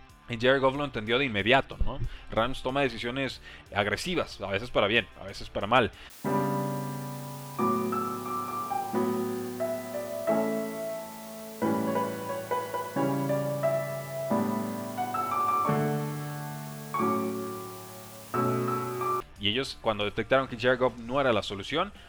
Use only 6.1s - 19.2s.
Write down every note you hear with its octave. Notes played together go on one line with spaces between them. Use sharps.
C#3 G3 B3 D4
A2 F#3 B3 D6
E6
D6
D6
G5
A2 F#3 B3
E5
D5
E3 A3 C#4 E5
A2 E3 G3 C#4 B4
C#5
B4
C#5
B4
B4
C#3 E3 G3 C#4 C#5
D5
E5
A2 G3 B3 D4
F#5
E6
D6
D6
D3 A3 D4 C#6
C#6
A2 F#3 C#4 D6
B2 A3 C#4 E6
E6
D6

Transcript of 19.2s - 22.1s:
Y ellos, cuando detectaron que Jared Goff no era la solución,